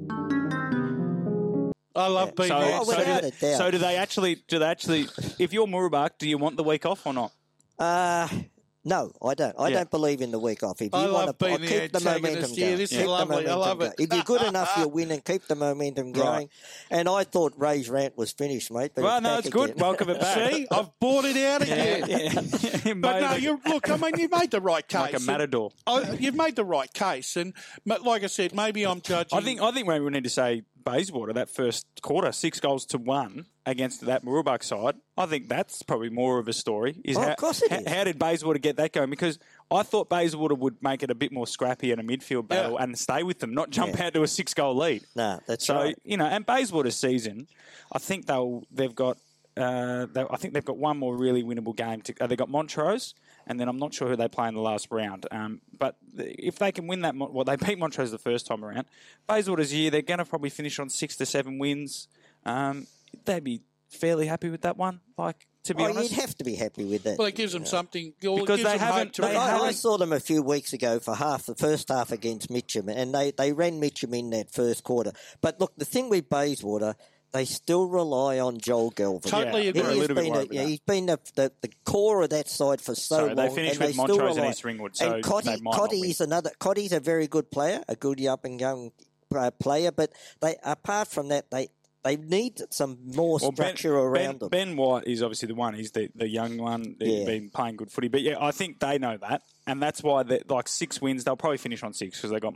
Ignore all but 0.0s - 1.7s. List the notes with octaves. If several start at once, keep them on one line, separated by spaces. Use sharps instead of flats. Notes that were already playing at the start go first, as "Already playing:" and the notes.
Already playing: G2 D#3 F#3
A3
G2
C#4
D#3
C4
C3 B3
F3
G#3
C#4